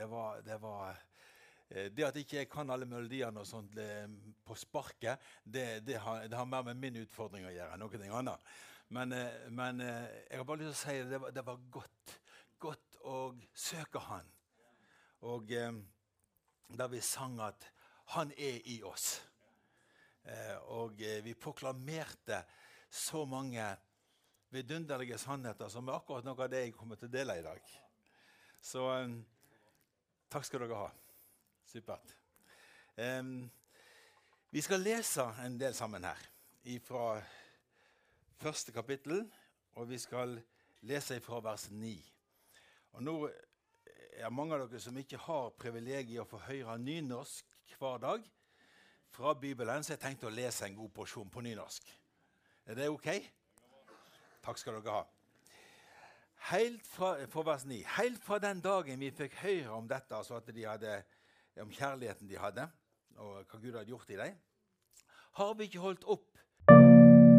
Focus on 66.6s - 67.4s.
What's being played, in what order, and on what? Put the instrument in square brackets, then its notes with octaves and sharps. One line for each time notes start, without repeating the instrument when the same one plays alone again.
[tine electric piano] C#3 F3 A#3 D5